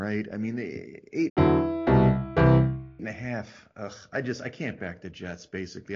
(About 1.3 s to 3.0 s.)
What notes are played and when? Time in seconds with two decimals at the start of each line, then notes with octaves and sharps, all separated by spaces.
1.37 E2 D3 F#3 E4
1.87 C2 B2 G3
2.37 C2 C3 E3